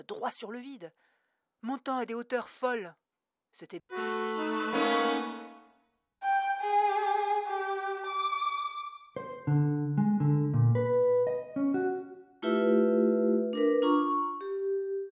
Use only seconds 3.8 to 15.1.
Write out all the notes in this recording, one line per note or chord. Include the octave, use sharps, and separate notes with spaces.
A3 F#4 B4
D#4
A#3 B3 C#4 D#4
G5
G#4
G4
D6
C5
D3
G#3
D3
A#2
B4
D#5
C#4
F#4
A3 E4 F4 G4 B4 E5
D4 A#4 B4
D4 F4 A#5 C#6
C#6
G4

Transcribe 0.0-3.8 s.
droit sur le vide, montant à des hauteurs folles, c'était